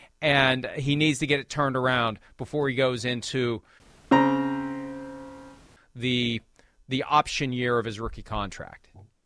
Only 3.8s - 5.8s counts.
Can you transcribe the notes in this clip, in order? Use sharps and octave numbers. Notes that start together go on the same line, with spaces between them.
C#3 C4 A#5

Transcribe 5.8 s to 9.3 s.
the the option year of his rookie contract.